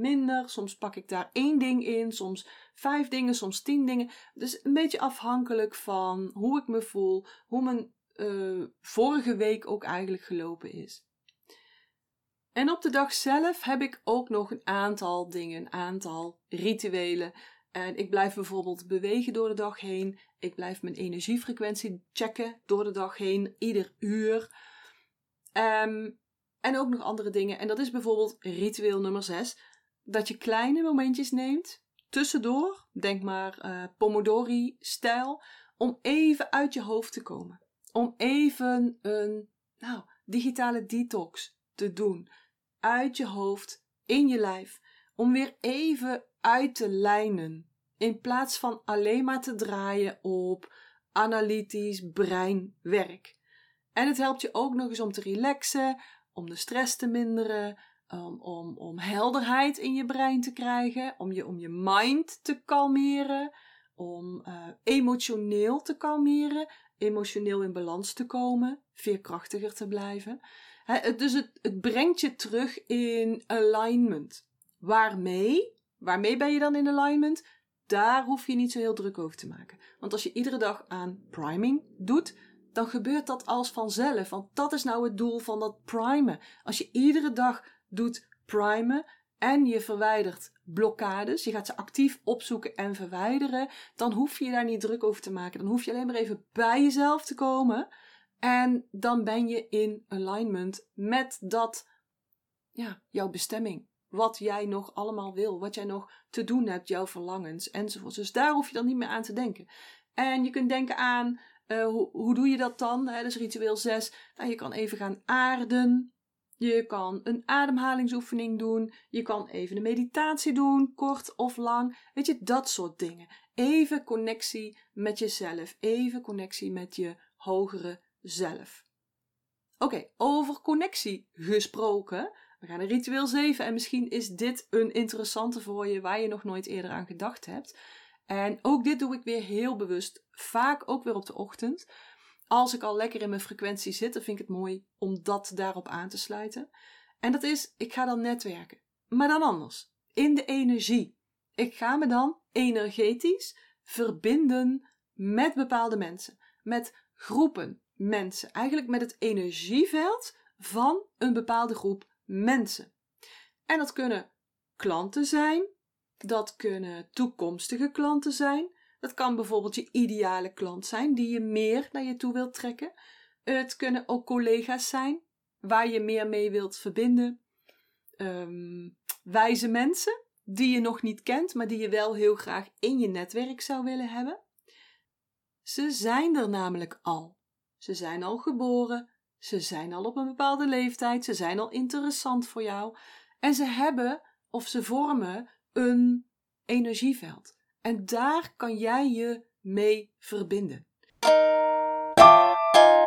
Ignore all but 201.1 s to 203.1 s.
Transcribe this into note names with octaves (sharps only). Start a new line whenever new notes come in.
D#4 F4 A#4
F4 C#5 E5 G5 A5 D6
D#4 F4 G#5